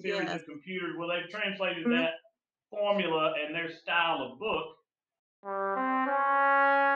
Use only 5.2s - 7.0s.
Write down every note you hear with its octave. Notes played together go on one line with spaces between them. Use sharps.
G3
C4
C#4